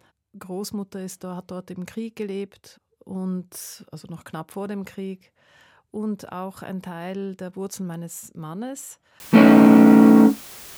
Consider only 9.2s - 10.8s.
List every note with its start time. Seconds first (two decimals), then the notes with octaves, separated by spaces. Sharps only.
9.33 A3 C#4 D#4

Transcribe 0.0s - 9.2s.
Großmutter ist da, hat dort im Krieg gelebt und also noch knapp vor dem Krieg und auch ein Teil der Wurzeln meines Mannes